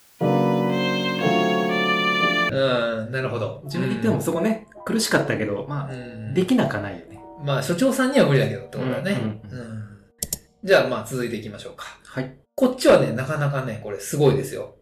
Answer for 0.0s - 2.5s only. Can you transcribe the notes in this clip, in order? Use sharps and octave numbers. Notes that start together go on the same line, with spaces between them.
C#3 F#3 A#3 D4 B4
C5
D3 F#3 A3 C4 F4 C#5
D5
F3 A3 D4 G4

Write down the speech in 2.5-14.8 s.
うん、なるほど。自分で言ってもそこね、苦しかったけど、まあ、うん、できなかないよね。まあ、所長さんには無理だけどってことだね。ううんんじゃあ、まあ、続いていきましょうか。はい。こっちはね、なかなかね、これすごいですよ。